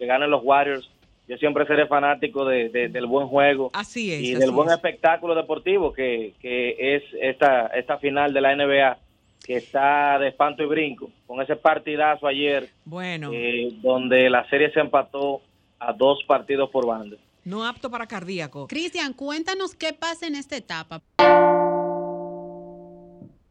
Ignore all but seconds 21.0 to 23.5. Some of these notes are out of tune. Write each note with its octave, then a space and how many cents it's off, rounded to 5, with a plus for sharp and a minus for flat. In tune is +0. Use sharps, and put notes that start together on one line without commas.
F3 +0 D4 +0 F4 +45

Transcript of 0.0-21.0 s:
gane los Warriors. Yo siempre seré fanático de, del buen juego así es, y del buen espectáculo deportivo que, que es esta, esta final de la NBA que está de espanto y brinco, con ese partidazo ayer, bueno. Eh, donde la serie se empató a dos partidos por banda. No apto para cardíaco. Cristian, cuéntanos qué pasa en esta etapa,